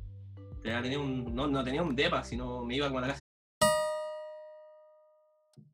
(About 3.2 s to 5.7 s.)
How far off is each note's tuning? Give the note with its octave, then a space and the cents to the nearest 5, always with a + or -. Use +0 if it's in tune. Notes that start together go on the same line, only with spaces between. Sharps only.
D#5 -20 A#5 +45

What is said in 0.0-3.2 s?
Ya tenía un, no, no tenía un depa, sino me iba como a la casa